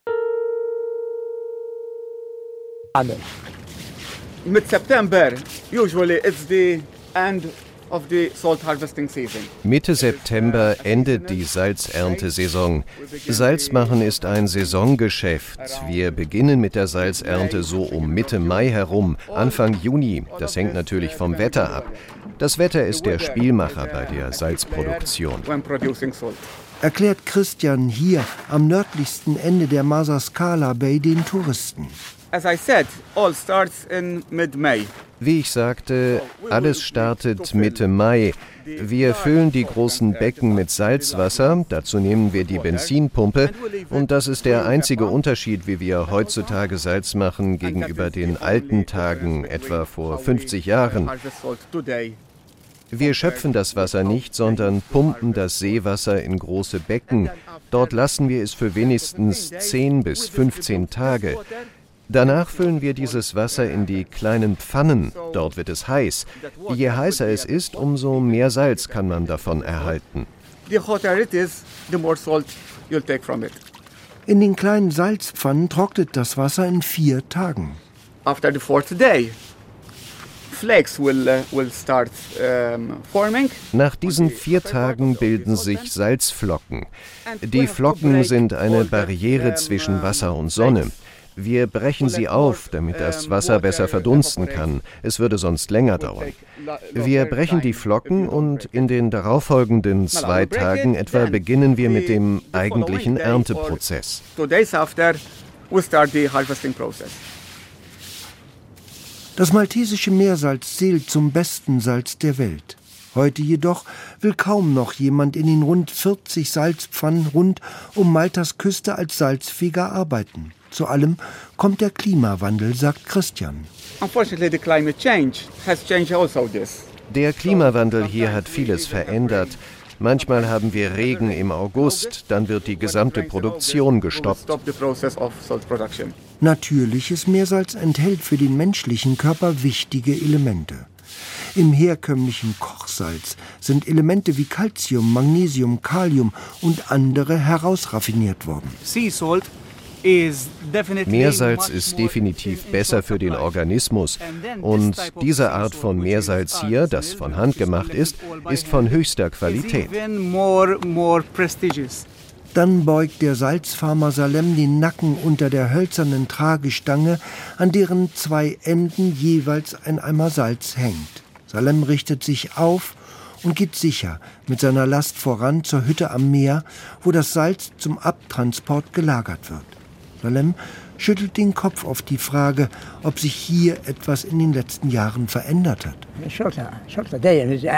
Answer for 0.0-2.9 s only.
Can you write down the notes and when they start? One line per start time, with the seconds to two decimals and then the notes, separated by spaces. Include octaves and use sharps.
0.07 A4 A#4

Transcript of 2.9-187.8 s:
Mit September, usually it's the end Mitte September endet die Salzerntesaison. Salz machen ist ein Saisongeschäft. Wir beginnen mit der Salzernte so um Mitte Mai herum, Anfang Juni. Das hängt natürlich vom Wetter ab. Das Wetter ist der Spielmacher bei der Salzproduktion. Erklärt Christian hier am nördlichsten Ende der Masascala Bay den Touristen. As I said, all starts in mid-May. Wie ich sagte, alles startet Mitte Mai. Wir füllen die großen Becken mit Salzwasser, dazu nehmen wir die Benzinpumpe und das ist der einzige Unterschied, wie wir heutzutage Salz machen gegenüber den alten Tagen, etwa vor 50 Jahren. Wir schöpfen das Wasser nicht, sondern pumpen das Seewasser in große Becken. Dort lassen wir es für wenigstens 10 bis 15 Tage. Danach füllen wir dieses Wasser in die kleinen Pfannen. Dort wird es heiß. Je heißer es ist, umso mehr Salz kann man davon erhalten. In den kleinen Salzpfannen trocknet das Wasser in vier Tagen. After the fourth day, Nach diesen vier Tagen bilden sich Salzflocken. Die Flocken sind eine Barriere zwischen Wasser und Sonne. Wir brechen sie auf, damit das Wasser besser verdunsten kann. Es würde sonst länger dauern. Wir brechen die Flocken und in den darauffolgenden zwei Tagen etwa beginnen wir mit dem eigentlichen Ernteprozess. Das maltesische Meersalz zählt zum besten Salz der Welt. Heute jedoch will kaum noch jemand in den rund 40 Salzpfannen rund um Maltas Küste als Salzfeger arbeiten. Zu allem kommt der Klimawandel, sagt Christian. Also der Klimawandel hier hat vieles verändert. Manchmal haben wir Regen im August, dann wird die gesamte Produktion gestoppt. Natürliches Meersalz enthält für den menschlichen Körper wichtige Elemente. Im herkömmlichen Kochsalz sind Elemente wie Calcium, Magnesium, Kalium und andere herausraffiniert worden. Sea salt Meersalz ist definitiv besser für den Organismus. Und diese Art von Meersalz hier, das von Hand gemacht ist, ist von höchster Qualität. Dann beugt der Salzfarmer Salem den Nacken unter der hölzernen Tragestange, an deren zwei Enden jeweils ein Eimer Salz hängt. Salem richtet sich auf und geht sicher mit seiner Last voran zur Hütte am Meer, wo das Salz zum Abtransport gelagert wird. Salem schüttelt den Kopf auf die Frage, ob sich hier etwas in den letzten Jahren verändert hat.